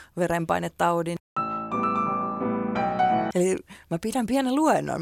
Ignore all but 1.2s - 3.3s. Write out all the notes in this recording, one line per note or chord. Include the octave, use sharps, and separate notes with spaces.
A1 E6
A2 G3 B3 D6
E6
D6
A1
A2 G3 B3
B1 G5
F#5
A2 E3 A3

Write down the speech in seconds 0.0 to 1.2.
verenpainetaudin.